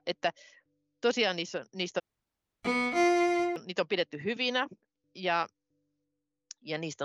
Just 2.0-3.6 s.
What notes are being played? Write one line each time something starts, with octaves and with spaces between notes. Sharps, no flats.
B3
F4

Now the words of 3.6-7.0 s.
on, niitä on pidetty hyvinä ja, ja niistä